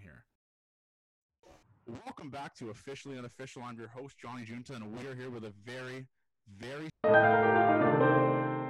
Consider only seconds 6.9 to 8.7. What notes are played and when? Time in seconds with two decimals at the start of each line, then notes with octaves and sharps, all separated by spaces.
7.04 A2 A3 D#5 D#6
7.14 G5 G6
7.23 F5 F6
7.32 A#4 A#5
7.43 G4 G5
7.55 F4 F5
7.68 D#4 D#5
7.81 C3 D#3 A3 D4 D5
8.00 C4 C5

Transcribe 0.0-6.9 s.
here. Welcome back to Officially Unofficial. I'm your host, Johnny Junta, and we are here with a very very